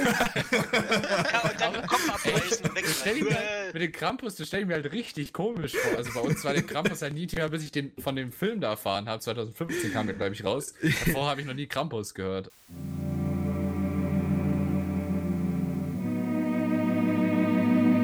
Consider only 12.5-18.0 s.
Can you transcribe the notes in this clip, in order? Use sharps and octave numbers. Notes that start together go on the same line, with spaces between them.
F2 D3 G3
A2 F#3 B3 D#4